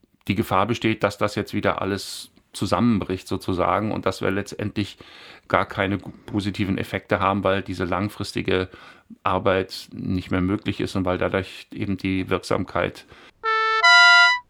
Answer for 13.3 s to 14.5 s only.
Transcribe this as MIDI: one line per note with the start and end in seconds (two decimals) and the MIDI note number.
13.44 13.79 69
13.83 14.25 77
13.83 14.36 83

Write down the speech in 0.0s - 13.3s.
die Gefahr besteht, dass das jetzt wieder alles zusammenbricht sozusagen und dass wir letztendlich gar keine positiven Effekte haben, weil diese langfristige Arbeit nicht mehr möglich ist und weil dadurch eben die Wirksamkeit